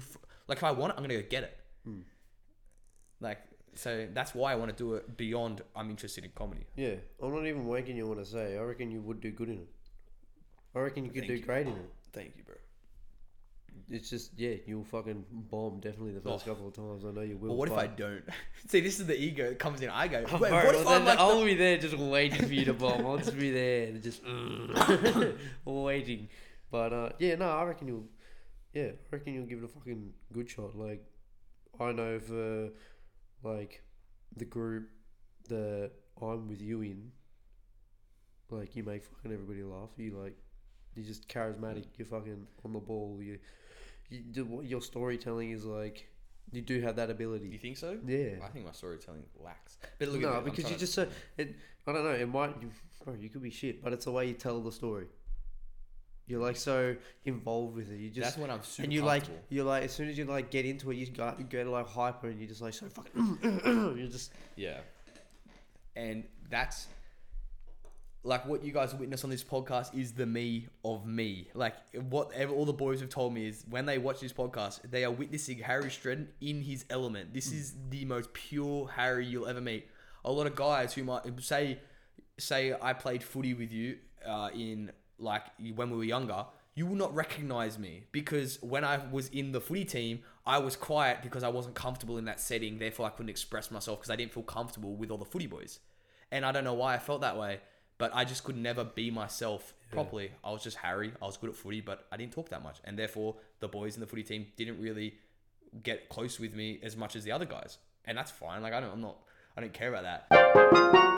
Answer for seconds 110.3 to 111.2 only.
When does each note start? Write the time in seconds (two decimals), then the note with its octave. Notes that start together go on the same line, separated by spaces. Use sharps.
110.31 C5 D5 F5 G5
110.55 G#4 C5
110.72 F4 F5 D#6
110.93 F#4 A#5